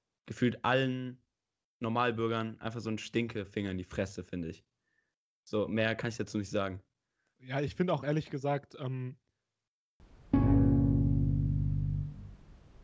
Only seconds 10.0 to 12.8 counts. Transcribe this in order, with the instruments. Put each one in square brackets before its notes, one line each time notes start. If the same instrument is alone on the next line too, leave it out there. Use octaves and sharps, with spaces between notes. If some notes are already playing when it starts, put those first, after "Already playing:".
[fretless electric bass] G1 A#2 C#4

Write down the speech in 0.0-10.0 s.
gefühlt allen Normalbürgern einfach so einen Stinkefinger in die Fresse, finde ich. So, mehr kann ich dazu nicht sagen. Ja, ich finde auch ehrlich gesagt, ähm,